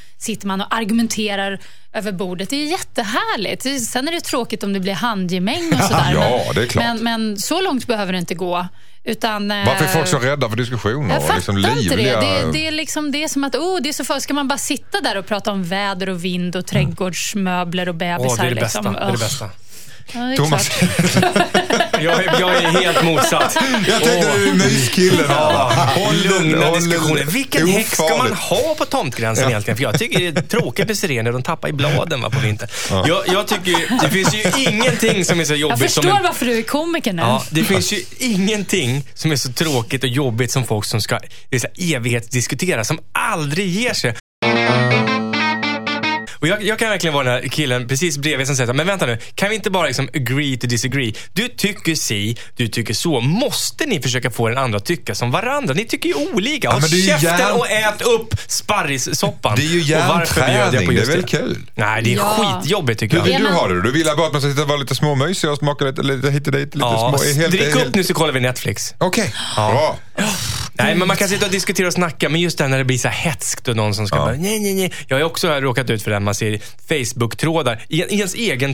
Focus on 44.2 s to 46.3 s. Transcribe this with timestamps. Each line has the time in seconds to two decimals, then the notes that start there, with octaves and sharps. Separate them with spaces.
44.43 A#2 A3
44.56 A#3
44.67 B2 A3
44.91 A2 B3
45.08 C4
45.34 D4
45.40 D#4
45.63 D4
45.87 D4
46.04 D#4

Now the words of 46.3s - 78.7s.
Och jag, jag kan verkligen vara den här killen precis bredvid som säger men vänta nu, kan vi inte bara liksom agree to disagree? Du tycker si, du tycker så. Måste ni ni försöka få den andra att tycka som varandra. Ni tycker ju olika. Ja, Håll käften hjärn- och ät upp sparrissoppan. Det är ju hjärnträning, det är väl kul? Nej, det är Ja. skitjobbigt tycker Hur jag. vill Är du ha det? Du vill bara att man ska sitta och vara lite småmysig och smaka lite, lite hit och dit? Lite Ja, små, helt, drick är upp helt... nu så kollar vi Netflix. Okej, bra. Nej, men man kan sitta och diskutera och snacka, men just det här när det blir så här hetskt och någon som ska Ja. bara, nej, nej, nej. Jag har också råkat ut för det här man ser Facebook-trådar, i, i ens egen